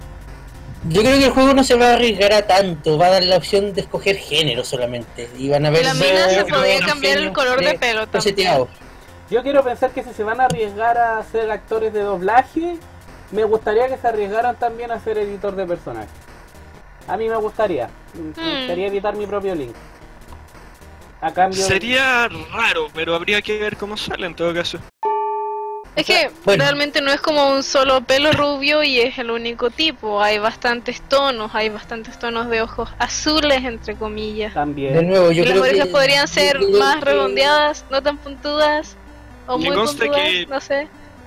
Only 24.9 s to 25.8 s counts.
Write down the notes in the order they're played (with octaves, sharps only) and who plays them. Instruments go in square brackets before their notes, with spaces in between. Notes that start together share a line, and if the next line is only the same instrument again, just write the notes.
[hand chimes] G#4 A5